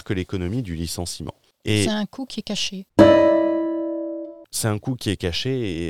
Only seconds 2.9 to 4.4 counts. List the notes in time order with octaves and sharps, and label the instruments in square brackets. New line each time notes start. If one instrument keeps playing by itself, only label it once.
[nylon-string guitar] E4 D5 D#5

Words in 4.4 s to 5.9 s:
c'est un coût qui est caché